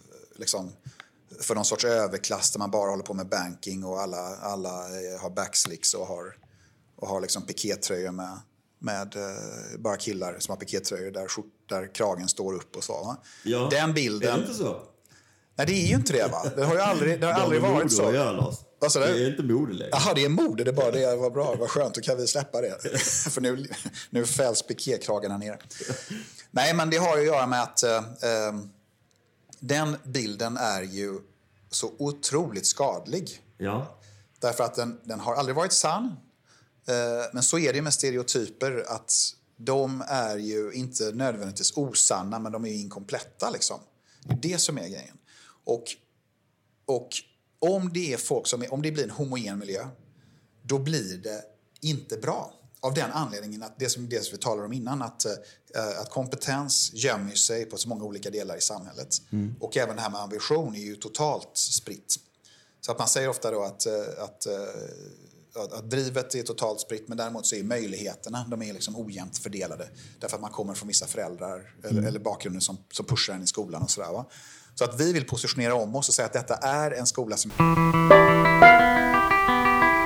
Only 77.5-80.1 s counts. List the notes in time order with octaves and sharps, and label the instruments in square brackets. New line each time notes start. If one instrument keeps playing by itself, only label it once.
[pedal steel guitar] E3
E3
E3
[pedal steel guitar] E4 [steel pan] D5
[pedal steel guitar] E3
E4
[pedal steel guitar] B3 [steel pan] F5
[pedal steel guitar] B3
E4
G4
G4
B3
G4
E4